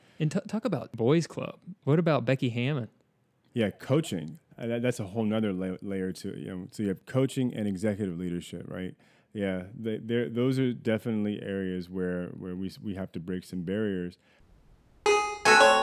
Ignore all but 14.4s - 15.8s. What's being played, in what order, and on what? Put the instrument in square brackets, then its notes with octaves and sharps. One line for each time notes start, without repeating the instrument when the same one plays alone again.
[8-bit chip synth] G#4
[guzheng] A3 C4 F#4 [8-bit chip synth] G#5 E6
[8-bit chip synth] C#5